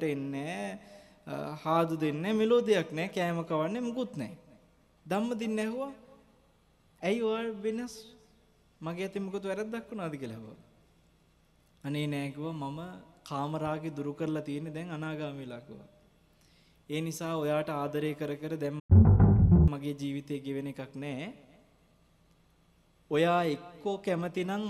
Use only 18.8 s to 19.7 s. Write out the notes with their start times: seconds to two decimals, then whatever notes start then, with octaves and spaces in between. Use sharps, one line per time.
18.91 F#2 A3
19.05 G1
19.19 G#1 G#2 G3
19.36 G#1 F2
19.52 D#2 F3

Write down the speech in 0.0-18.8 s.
එන්නේ හාදු දෙන්නේ මෙලෝදියක් නෑ කෑම කවන්නේ මුකුත් නෑ. ධම්ම දින්න ඇහුවා. ඇයි ඔය වෙනස් මගේ අතින් මොකද වැරද්දක් වුණාද කියලා ඇහුවා. අනේ නෑ කිව්වා මම කාමරාගේ දුරු කරලා තියෙන්නේ දැන් අනාගාමී වෙලා කිව්වා. ඒ නිසා ඔයාට ආදරය කර කර දැන්